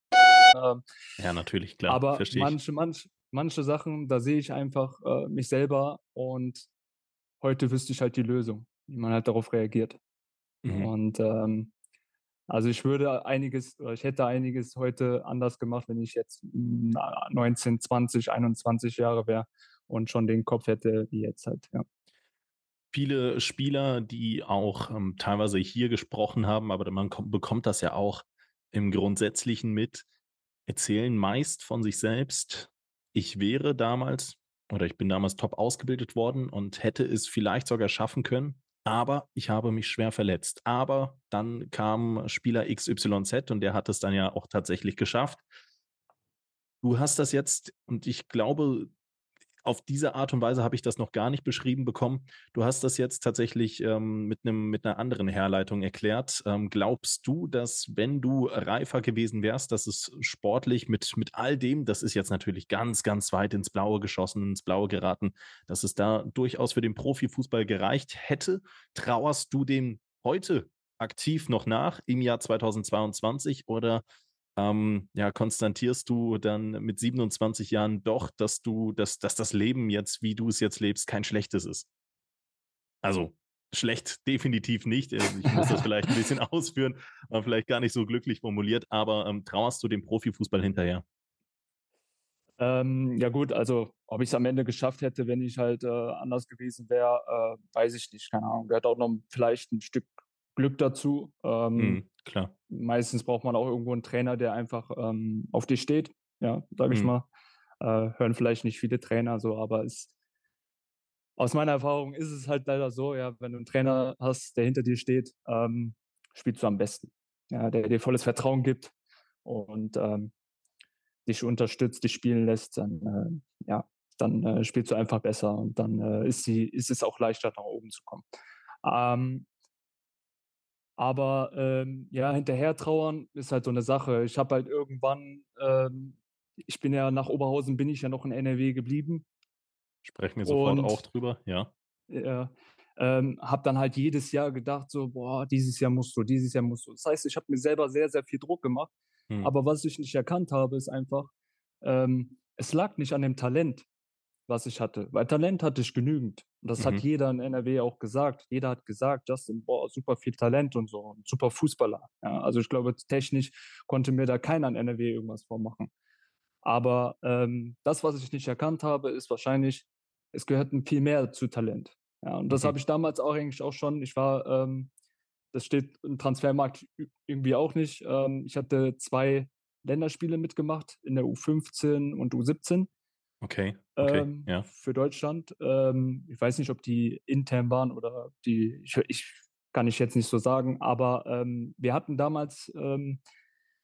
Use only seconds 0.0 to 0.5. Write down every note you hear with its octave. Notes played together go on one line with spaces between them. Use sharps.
F#5